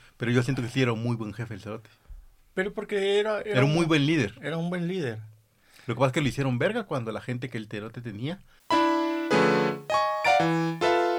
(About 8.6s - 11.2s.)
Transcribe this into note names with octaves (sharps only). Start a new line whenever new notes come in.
D4 E4 E5 B5
D3 F3 A3 C#4 G#4 B4
D#5 G#5 C#6
D5 F5 F#5 A#5 A6 D7
E3
F4 A4 B4 E5 F5